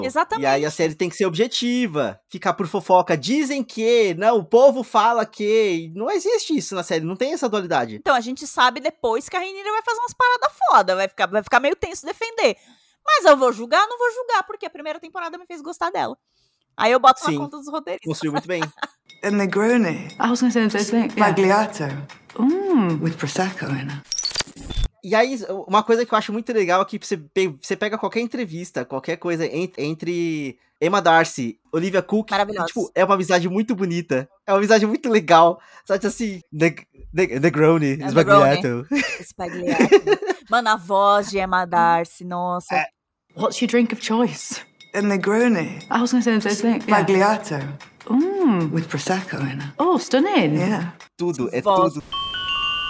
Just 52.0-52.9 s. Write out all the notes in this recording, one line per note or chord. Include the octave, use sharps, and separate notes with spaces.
C#6 G7
F#6 F#7
F7
D6
F7